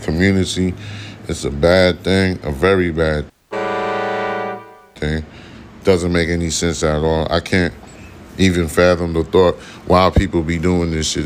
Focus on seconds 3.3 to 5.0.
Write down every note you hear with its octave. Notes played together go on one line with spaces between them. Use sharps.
A2 G3 G#3 G4 F#5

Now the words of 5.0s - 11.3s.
thing. Doesn't make any sense at all. I can't even fathom the thought why people be doing this shit.